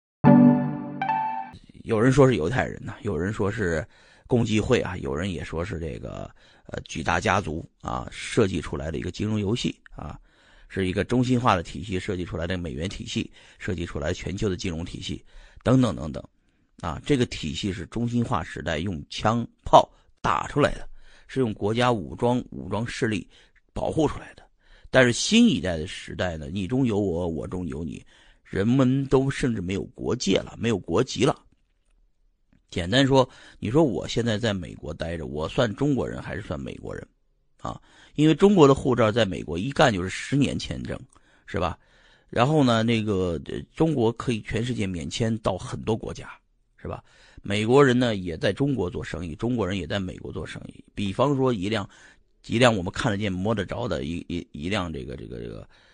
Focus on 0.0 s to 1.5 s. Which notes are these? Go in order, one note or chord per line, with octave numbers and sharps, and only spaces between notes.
D3 G3 B3 D4 A5
G5
A5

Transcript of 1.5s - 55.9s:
有人说是犹太人呐，有人说是共济会啊，有人也说是这个呃举大家族啊设计出来的一个金融游戏啊，是一个中心化的体系设计出来的美元体系，设计出来全球的金融体系等等等等，啊，这个体系是中心化时代用枪炮打出来的。是用国家武装武装势力保护出来的，但是新一代的时代呢，你中有我，我中有你，人们都甚至没有国界了，没有国籍了。简单说，你说我现在在美国待着，我算中国人还是算美国人？啊，因为中国的护照在美国一干就是十年签证，是吧？然后呢，那个中国可以全世界免签到很多国家，是吧？美国人呢也在中国做生意，中国人也在美国做生意。比方说一辆，一辆我们看得见、摸得着的一一一辆这个这个这个